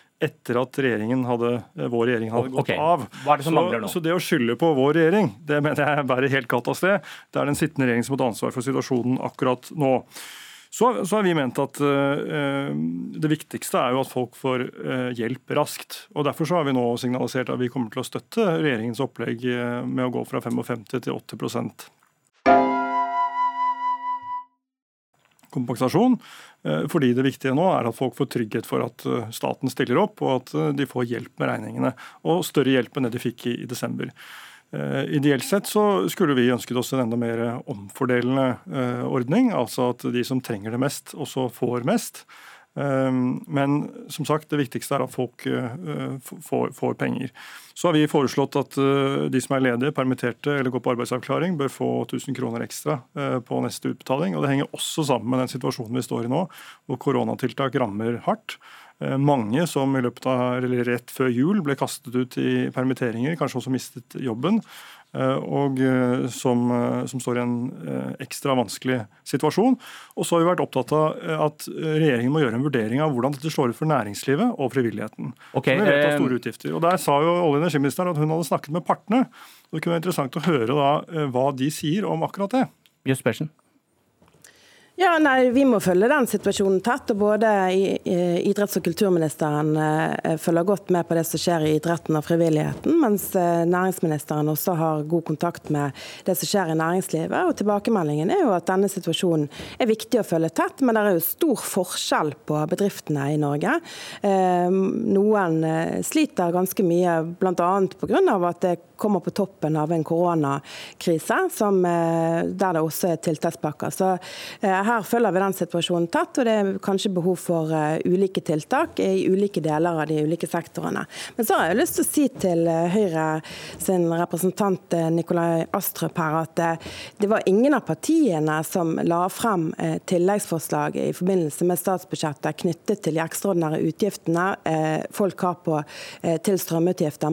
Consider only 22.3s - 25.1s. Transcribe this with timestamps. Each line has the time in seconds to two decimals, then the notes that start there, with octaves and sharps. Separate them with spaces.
22.46 C4 G4 C5 E5 F5 G#5 B5